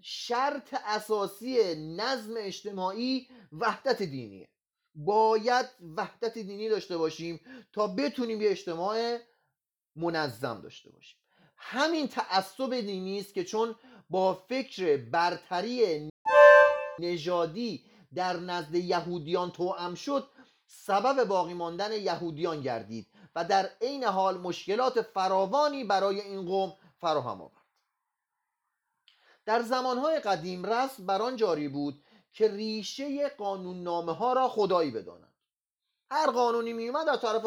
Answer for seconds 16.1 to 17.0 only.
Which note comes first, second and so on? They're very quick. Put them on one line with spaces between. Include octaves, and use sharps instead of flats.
A5 C5 D5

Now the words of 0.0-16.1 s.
شرط اساسی نظم اجتماعی وحدت دینیه. باید وحدت دینی داشته باشیم تا بتونیم یه اجتماع منظم داشته باشیم. همین تعصب دینی است که چون با فکر برتری